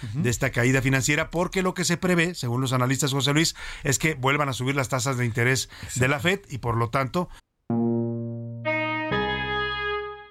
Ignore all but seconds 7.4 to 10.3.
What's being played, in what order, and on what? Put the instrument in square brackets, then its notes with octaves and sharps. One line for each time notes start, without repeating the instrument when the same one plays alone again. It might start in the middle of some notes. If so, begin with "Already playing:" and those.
[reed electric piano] A#2
[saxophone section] D#4
[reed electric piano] C2 B5 A6 [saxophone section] G#4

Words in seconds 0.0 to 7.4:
de esta caída financiera porque lo que se prevé, según los analistas José Luis, es que vuelvan a subir las tasas de interés de la Fed y por lo tanto,